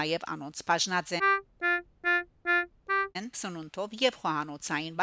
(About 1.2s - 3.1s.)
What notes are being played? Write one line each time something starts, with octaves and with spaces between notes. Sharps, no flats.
G4
F4
F4
F4
G4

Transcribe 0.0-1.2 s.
նաեւ անոնց բաժնած